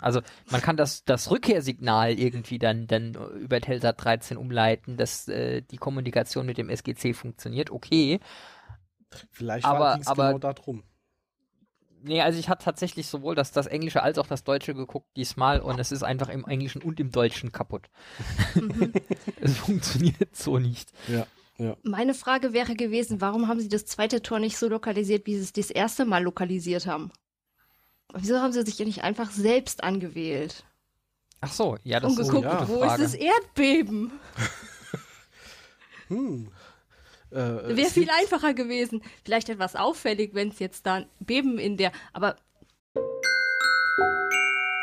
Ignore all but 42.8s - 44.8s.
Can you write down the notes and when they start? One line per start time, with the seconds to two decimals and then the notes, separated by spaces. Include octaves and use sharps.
42.96 A#4 C5
43.23 F#6 G6 C7
43.61 E6 F#6
43.98 G4 F#5
44.31 C#7 D7 F7